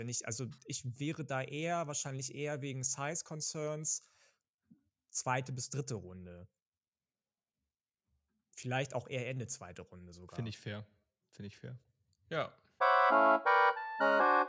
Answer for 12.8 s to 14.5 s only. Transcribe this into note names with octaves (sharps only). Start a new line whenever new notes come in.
C5 C#5 E5 F#5 B5 D6
A3 C#4 E4 F5
A#4 B4 D5 G5 A#5 C#6
A5
G#3 C#4 A#5 F6 F#6
D4 F#4 C5 G#5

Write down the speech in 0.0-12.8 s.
Wenn ich, also ich wäre da eher, wahrscheinlich eher wegen Size Concerns, zweite bis dritte Runde. Vielleicht auch eher Ende zweite Runde sogar. Finde ich fair. Finde ich fair. Ja,